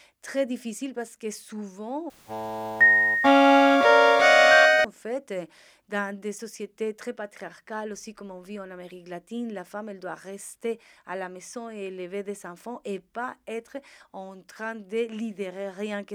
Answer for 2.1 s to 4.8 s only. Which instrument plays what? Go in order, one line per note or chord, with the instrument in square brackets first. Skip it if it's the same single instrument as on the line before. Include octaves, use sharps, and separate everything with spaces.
[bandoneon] A2
[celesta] A#6
[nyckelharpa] C#4 [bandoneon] C#5 F5 D6 [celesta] G#5
[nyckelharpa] A#4 [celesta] D5
[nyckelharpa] D#5 F#5
[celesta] G6